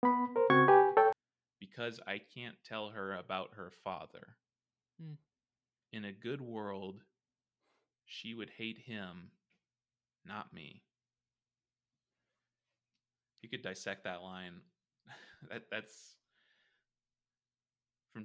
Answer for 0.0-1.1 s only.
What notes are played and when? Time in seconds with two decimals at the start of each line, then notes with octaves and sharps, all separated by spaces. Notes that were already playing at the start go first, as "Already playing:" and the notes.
0.03 B3 B5
0.36 A#4 C5
0.50 C#3 C4 F#4 C#6 G#6
0.68 G4 B4 G#5
0.97 A4 C#5 G5